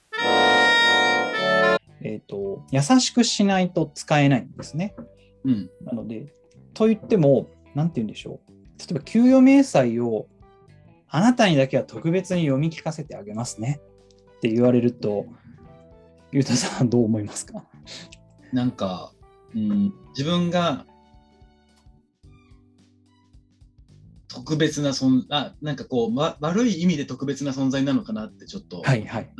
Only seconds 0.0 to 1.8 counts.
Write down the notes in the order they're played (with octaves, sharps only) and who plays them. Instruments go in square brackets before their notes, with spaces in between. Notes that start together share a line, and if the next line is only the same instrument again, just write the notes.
[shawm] A4
[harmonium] A2 F3 G#3 B3 D4 [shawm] A#4
[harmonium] A2 F3 G#3 B3 D4
[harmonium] D3 F#3 A3 [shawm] A4
[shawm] F4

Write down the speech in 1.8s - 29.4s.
えっと、優しくしないと使えないんですね。うん。なので、と言っても、なんて言うんでしょう。例えば、給与明細をあなたにだけは特別に読み聞かせてあげますねって言われると、ゆうたさんどう思いますか？なんか、うん、自分が特別な存あなんかこう、わ悪い意味で特別な存在なのかなってちょっと感はいはい。